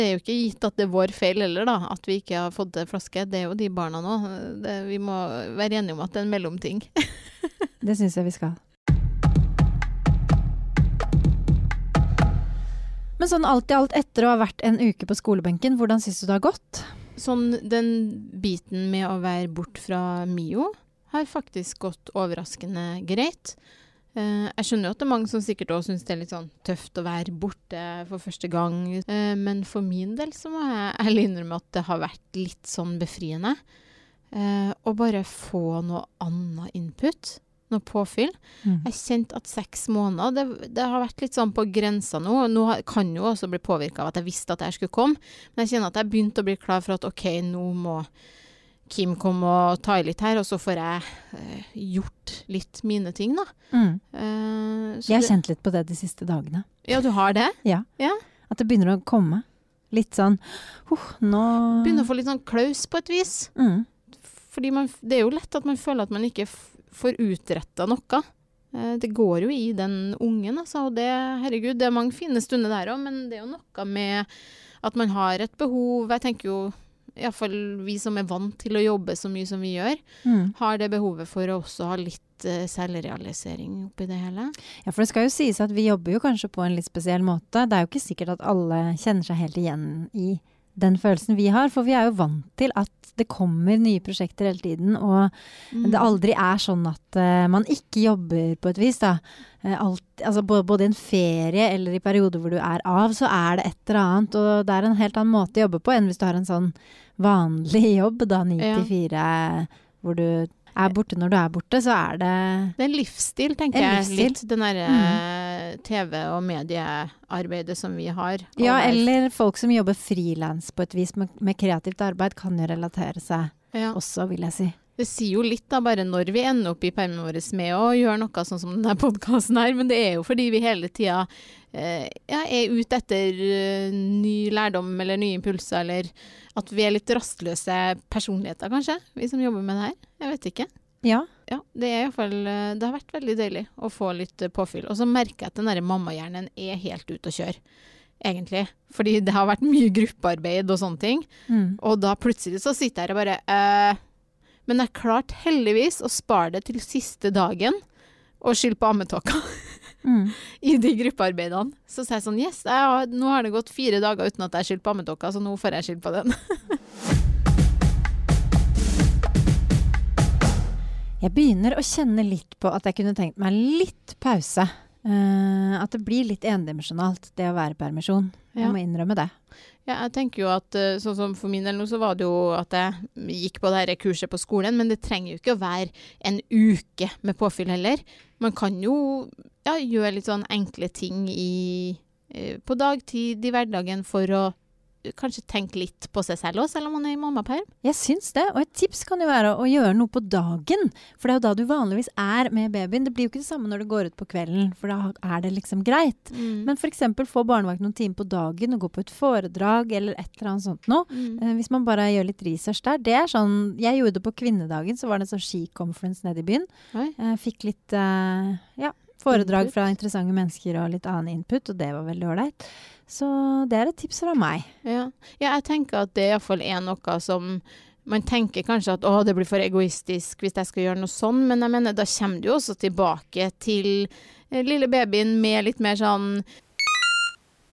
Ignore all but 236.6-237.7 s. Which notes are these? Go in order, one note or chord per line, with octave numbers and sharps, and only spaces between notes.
C#7
D#6
B6
F6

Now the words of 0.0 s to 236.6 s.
er jo ikke gitt at det er vår feil heller, da. At vi ikke har fått til flaske. Det er jo de barna nå. Det, vi må være enige om at det er en mellomting. Det syns jeg vi skal. Men sånn alt i alt, etter å ha vært en uke på skolebenken, hvordan syns du det har gått? Sånn den biten med å være bort fra Mio har faktisk gått overraskende greit. Eh, jeg skjønner jo at det er mange som sikkert også syns det er litt sånn tøft å være borte for første gang, eh, men for min del så må jeg ærlig innrømme at det har vært litt sånn befriende. Eh, å bare få noe annet input, noe påfyll. Jeg kjente at seks måneder, det, det har vært litt sånn på grensa nå. Nå kan jo også bli påvirka av at jeg visste at jeg skulle komme, men jeg kjenner at jeg begynte å bli klar for at ok, nå må Kim kom og ta i litt her, og så får jeg eh, gjort litt mine ting, da. Mm. Eh, så Jeg har kjent litt på det de siste dagene. Ja, du har det? Ja. Ja. At det begynner å komme. Litt sånn uh, nå Begynner å få litt sånn klaus på et vis. mm. Fordi man, det er jo lett at man føler at man ikke får utretta noe. Eh, Det går jo i den ungen, altså. Og det, herregud, det er mange fine stunder der òg, men det er jo noe med at man har et behov Jeg tenker jo iallfall vi som er vant til å jobbe så mye som vi gjør, Mm. har det behovet for å også ha litt eh, selvrealisering oppi det hele. Ja, for det skal jo sies at vi jobber jo kanskje på en litt spesiell måte. Det er jo ikke sikkert at alle kjenner seg helt igjen i den følelsen vi har, for vi er jo vant til at det kommer nye prosjekter hele tiden, og Mm. det aldri er sånn at uh, man ikke jobber på et vis, da. Uh, alt, altså både, i en ferie eller i perioder hvor du er av, så er det et eller annet, og det er en helt annen måte å jobbe på enn hvis du har en sånn vanlig jobb, da, 9 til 4, hvor du er borte når du er borte, så er det Det er en livsstil, tenker En jeg. livsstil. Litt den derre TV- og mediearbeidet som vi har. Ja, eller folk som jobber frilans på et vis med, med kreativt arbeid, kan jo relatere seg ja. også, vil jeg si. Det sier jo litt da, bare når vi ender opp i permen vår med å gjøre noe sånn som denne podkasten her, men det er jo fordi vi hele tida eh, ja, er ute etter uh, ny lærdom eller nye impulser, eller at vi er litt rastløse personligheter, kanskje, vi som jobber med det her. Jeg vet ikke. Ja. Ja, det er i hvert fall eh, Det har vært veldig deilig å få litt eh, påfyll. Og så merker jeg at den derre mammahjernen er helt ute å kjøre, egentlig. Fordi det har vært mye gruppearbeid og sånne ting. Mm. Og da plutselig så sitter jeg her og bare eh, Men jeg klarte heldigvis å spare det til siste dagen og skylde på ammetåka Mm. i de gruppearbeidene. Så sa jeg sånn Yes, jeg har, nå har det gått fire dager uten at jeg har skyldt på ammetåka, så nå får jeg skylde på den. Jeg begynner å kjenne litt på at jeg kunne tenkt meg litt pause. Uh, at det blir litt endimensjonalt, det å være permisjon. Ja. Jeg må innrømme det. Ja, jeg tenker jo at eh, sånn som for min del nå, så var det jo at jeg gikk på det her kurset på skolen, men det trenger jo ikke å være en uke med påfyll heller. Man kan jo ja, gjøre litt sånn enkle ting i, eh, på dagtid i hverdagen for å kanskje tenke litt på seg selv òg, selv om man er i mammaperm. Jeg syns det, og et tips kan jo være å gjøre noe på dagen. For det er jo da du vanligvis er med babyen. Det blir jo ikke det samme når du går ut på kvelden, for da er det liksom greit. Men, Men f.eks. få barnevakt noen timer på dagen og gå på et foredrag eller et eller annet sånt noe. mm, Eh, Hvis man bare gjør litt research der. Det er sånn Jeg gjorde det på kvinnedagen, så var det en sånn skikonferanse nede i byen. oi, Jeg fikk litt eh, ja, foredrag Input. fra interessante mennesker og litt annen input, og det var veldig ålreit. Så det er et tips fra meg. ja. ja, jeg tenker at det iallfall er noe som man tenker kanskje at å, det blir for egoistisk hvis jeg skal gjøre noe sånn, men jeg mener da kommer du jo også tilbake til eh, lille babyen med litt mer sånn